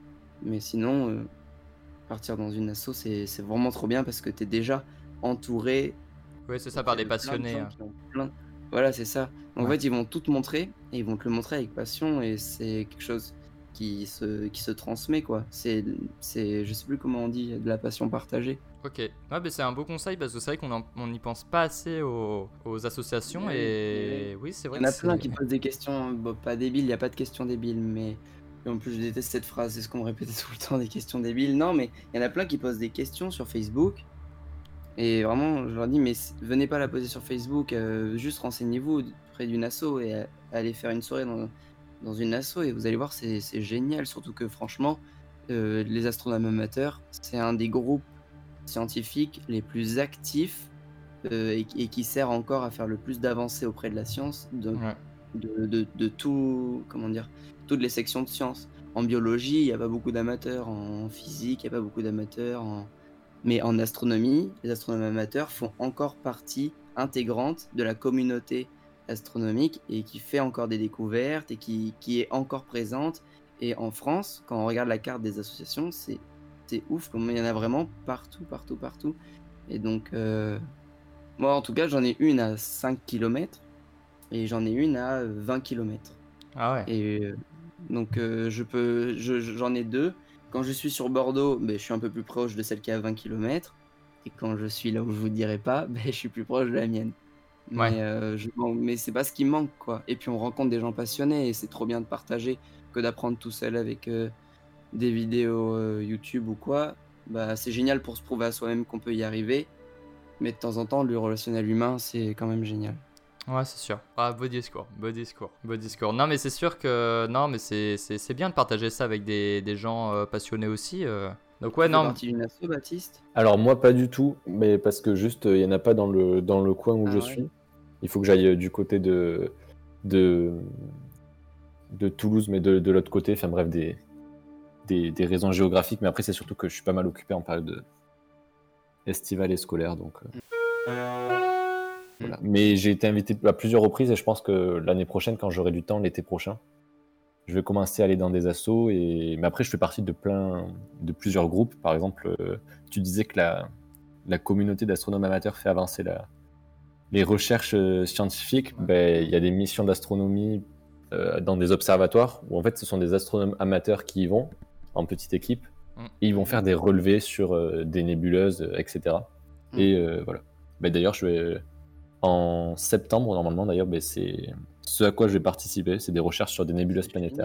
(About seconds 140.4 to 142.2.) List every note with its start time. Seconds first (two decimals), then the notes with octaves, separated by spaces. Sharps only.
140.52 A#4
140.87 B2
141.29 F#4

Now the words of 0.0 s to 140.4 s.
Mais sinon, euh, partir dans une asso, c'est vraiment trop bien parce que tu es déjà entouré. Oui, c'est ça, par des passionnés. Hein. Voilà, c'est ça. En Ouais. fait, ils vont tout te montrer et ils vont te le montrer avec passion et c'est quelque chose qui se, qui se transmet, quoi. C'est, c'est, je sais plus comment on dit, de la passion partagée. Ok, ouais, mais c'est un beau conseil parce que c'est vrai qu'on n'y pense pas assez aux, aux associations Oui, et oui, c'est vrai. Il y en a plein qui posent des questions, bon, pas débiles, il n'y a pas de questions débiles, mais et en plus je déteste cette phrase, c'est ce qu'on me répétait tout le temps, des questions débiles. Non, mais il y en a plein qui posent des questions sur Facebook, et vraiment, je leur dis, mais venez pas la poser sur Facebook, euh, juste renseignez-vous près d'une asso et euh, allez faire une soirée dans, dans une asso, et vous allez voir, c'est génial, surtout que franchement, euh, les astronomes amateurs, c'est un des groupes scientifiques les plus actifs euh, et, et qui sert encore à faire le plus d'avancées auprès de la science, de, Ouais. de, de, de tout, comment dire, toutes les sections de sciences. En biologie, il n'y a pas beaucoup d'amateurs. En physique, il n'y a pas beaucoup d'amateurs. En... Mais en astronomie, les astronomes amateurs font encore partie intégrante de la communauté astronomique et qui fait encore des découvertes et qui, qui est encore présente. Et en France, quand on regarde la carte des associations, c'est c'est ouf comme il y en a vraiment partout, partout, partout. Et donc, euh, moi en tout cas, j'en ai une à 5 km et j'en ai une à 20 km. Ah ouais. Et euh, donc, euh, je peux, je- je- j'en ai deux. Quand je suis sur Bordeaux, ben, je suis un peu plus proche de celle qui est à 20 km. Et quand je suis là où je vous dirai pas, ben, je suis plus proche de la mienne. Mais, Ouais. euh, je- bon, mais c'est pas ce qui me manque, quoi. Et puis on rencontre des gens passionnés et c'est trop bien de partager que d'apprendre tout seul avec euh, des vidéos euh, YouTube ou quoi. Bah, c'est génial pour se prouver à soi-même qu'on peut y arriver. Mais de temps en temps, le relationnel humain, c'est quand même génial. Ouais, c'est sûr. Ah, beau discours, beau discours, beau discours. Non, mais c'est sûr que. Non, mais c'est c'est- c'est bien de partager ça avec des, des gens euh, passionnés aussi. euh. Donc, ouais, non. asso, Baptiste? Alors moi pas du tout, mais parce que juste euh, il y en a pas dans le dans le coin où Ah je ouais. suis. Il faut que j'aille euh, du côté de de de Toulouse, mais de, de l'autre côté. Enfin bref des, des des raisons géographiques, mais après c'est surtout que je suis pas mal occupé en période estivale et scolaire, donc euh, Mm.